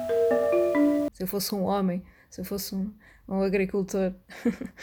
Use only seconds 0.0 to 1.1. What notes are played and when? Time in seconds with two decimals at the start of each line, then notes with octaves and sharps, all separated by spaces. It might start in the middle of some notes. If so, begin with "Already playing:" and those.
Already playing: B3 E5
0.09 A#4
0.31 B3 D5
0.52 F4
0.75 D4